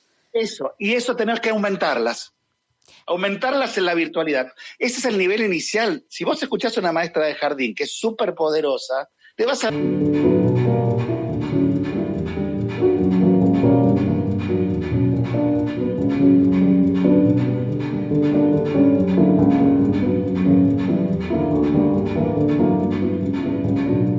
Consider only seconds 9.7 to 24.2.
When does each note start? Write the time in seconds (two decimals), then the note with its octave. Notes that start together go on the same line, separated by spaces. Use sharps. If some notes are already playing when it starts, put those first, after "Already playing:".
Already playing: D3
9.80 F#3 B3
10.01 D3
10.23 F#3 B3 E4
10.44 B2
10.65 G3 A#3
10.86 A#2
11.07 A#3 E4
11.29 D2
11.50 D3 F#3 C#4 E4
11.72 D3
11.92 G3 A#3 E4
12.14 E2
12.36 D3 G3
12.57 A#2
12.77 A#3 D4 F#4
12.99 F#2
13.20 E3 A#3 C#4 F#4
13.41 C#2
13.63 B2 G3 A#3 C#4
13.85 G2
14.06 E3 A#3
14.27 G2
14.49 F#3 A#3 D4
14.70 E2
14.91 B2 F#3 C#4
15.12 A#2
15.34 A#3 D4
15.55 A#2
15.76 F#3 B3
15.98 C#2
16.19 C#3 F#3 C#4
16.40 F#2
16.61 C#3 G3
16.83 F#2
17.04 D3 F#3 B3 D4
17.25 B2
17.47 G3 B3
17.68 D3
17.89 G3 A#3
18.11 D3
18.31 G3 A#3 D4
18.53 D3
18.74 G3 C#4
18.95 F#2
19.17 D3 A#3 E4
19.38 C#2
19.59 C#3 G3 A#3
19.80 G2
20.02 F#3 B3
20.24 F#2
20.45 C#3 E3 A#3 C#4
20.66 F#2
20.87 E3 G3 B3 E4
21.08 E2
21.30 D3 A#3 E4
21.51 D2
21.72 D3 G3 A#3
21.94 G2
22.16 E3 A#3
22.36 D3
22.58 F#3 A#3 E4
22.79 G2
23.01 F#3 B3 E4
23.22 C#2
23.43 C#3 G3 B3 E4
23.64 C#2
23.86 B2 F#3 A#3 D4